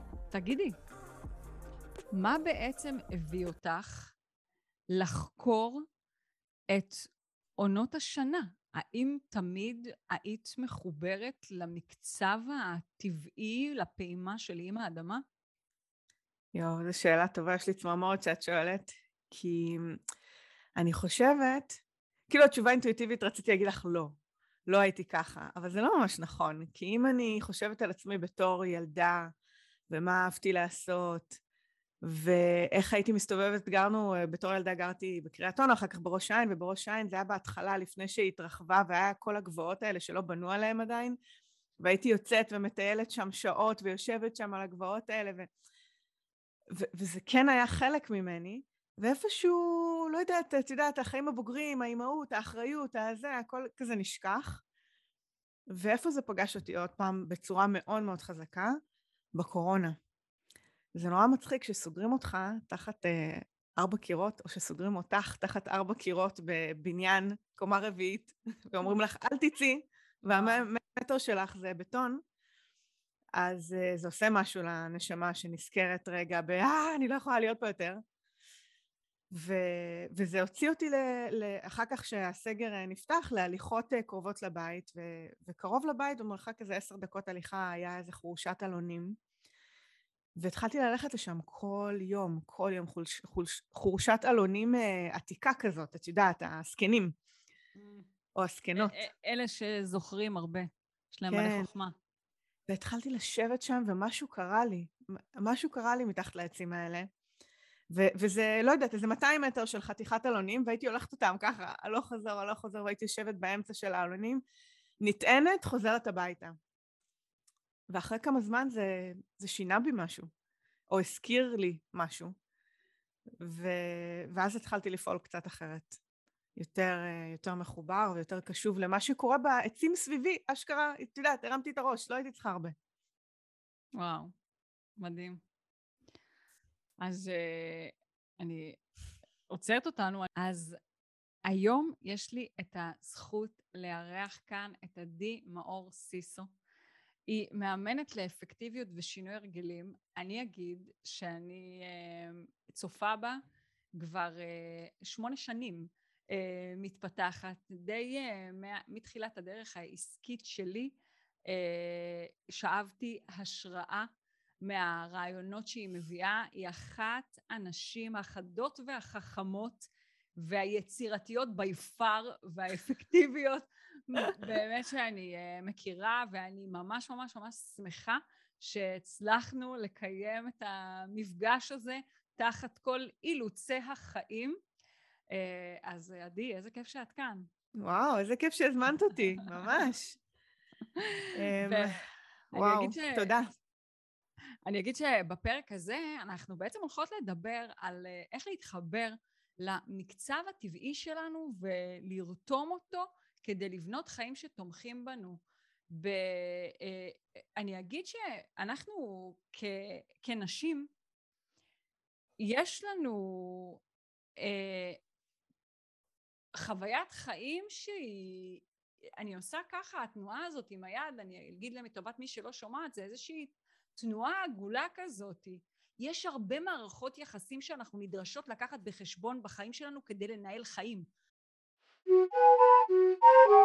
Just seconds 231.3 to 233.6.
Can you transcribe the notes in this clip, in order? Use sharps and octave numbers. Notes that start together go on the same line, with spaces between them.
F#4
B4 G#5
B4 A5 B5
F#4
C5 A#5
G#4 G5 C#6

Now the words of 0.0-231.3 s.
תגידי, מה בעצם הביא אותך לחקור את עונות השנה? האם תמיד היית מחוברת למקצב הטבעי, לפעימה של אימא האדמה? יואו, זו שאלה טובה, יש לי צמרמורת שאת שואלת, כי אני חושבת, כאילו התשובה אינטואיטיבית רציתי להגיד לך לא, לא הייתי ככה, אבל זה לא ממש נכון, כי אם אני חושבת על עצמי בתור ילדה, ומה אהבתי לעשות, ואיך הייתי מסתובבת, גרנו, אה, בתור ילדה גרתי בקריית אונו, אחר כך בראש העין, ובראש העין זה היה בהתחלה לפני שהיא התרחבה, והיה כל הגבעות האלה שלא בנו עליהם עדיין, והייתי יוצאת ומטיילת שם שעות ויושבת שם על הגבעות האלה, ו... ו... וזה כן היה חלק ממני, ואיפשהו, לא יודעת, את יודעת, החיים הבוגרים, האימהות, האחריות, הזה, הכל כזה נשכח. ואיפה זה פגש אותי עוד פעם בצורה מאוד מאוד חזקה? בקורונה. זה נורא מצחיק שסוגרים אותך תחת אה, ארבע קירות, או שסוגרים אותך תחת ארבע קירות בבניין קומה רביעית, ואומרים לך, אל תצאי, והמטר שלך זה בטון, אז אה, זה עושה משהו לנשמה שנזכרת רגע ב, אה, אני לא יכולה להיות פה יותר. ו, וזה הוציא אותי ל, ל, אחר כך שהסגר אה, נפתח להליכות אה, קרובות לבית, ו, וקרוב לבית במרחק איזה עשר דקות הליכה היה איזה חורשת אלונים. והתחלתי ללכת לשם כל יום, כל יום, חולש, חולש, חורשת אלונים uh, עתיקה כזאת, את יודעת, הזקנים, mm. או הזקנות. אלה שזוכרים הרבה, יש להם מלא כן. חוכמה. והתחלתי לשבת שם, ומשהו קרה לי, משהו קרה לי מתחת לעצים האלה. ו- וזה, לא יודעת, איזה 200 מטר של חתיכת אלונים, והייתי הולכת אותם ככה, הלוך חוזר, הלוך חוזר, והייתי יושבת באמצע של האלונים, נטענת, חוזרת הביתה. ואחרי כמה זמן זה, זה שינה בי משהו, או הזכיר לי משהו. ו... ואז התחלתי לפעול קצת אחרת. יותר, יותר מחובר ויותר קשוב למה שקורה בעצים סביבי, אשכרה, את יודעת, הרמתי את הראש, לא הייתי צריכה הרבה. וואו, מדהים. אז uh, אני עוצרת אותנו. אז היום יש לי את הזכות לארח כאן את עדי מאור סיסו. היא מאמנת לאפקטיביות ושינוי הרגלים. אני אגיד שאני uh, צופה בה כבר uh, שמונה שנים uh, מתפתחת, די uh, מתחילת הדרך העסקית שלי, uh, שאבתי השראה מהרעיונות שהיא מביאה, היא אחת הנשים החדות והחכמות והיצירתיות בי פאר והאפקטיביות באמת שאני uh, מכירה ואני ממש ממש ממש שמחה שהצלחנו לקיים את המפגש הזה תחת כל אילוצי החיים. Uh, אז עדי, איזה כיף שאת כאן. וואו, איזה כיף שהזמנת אותי, ממש. אמ, וואו, ש... תודה. אני אגיד שבפרק הזה אנחנו בעצם הולכות לדבר על אה, איך להתחבר למקצב הטבעי שלנו ולרתום אותו כדי לבנות חיים שתומכים בנו. ב... אה, אני אגיד שאנחנו כ... כנשים, יש לנו אה, חוויית חיים שהיא... אני עושה ככה, התנועה הזאת עם היד, אני אגיד לטובת מי שלא שומעת, זה איזושהי תנועה עגולה כזאתי. יש הרבה מערכות יחסים שאנחנו נדרשות לקחת בחשבון בחיים שלנו כדי לנהל חיים.